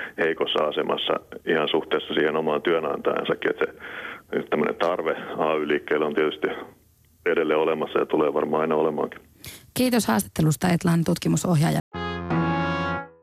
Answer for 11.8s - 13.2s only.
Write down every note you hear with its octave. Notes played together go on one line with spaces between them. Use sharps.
F2 G#4
E2 C#4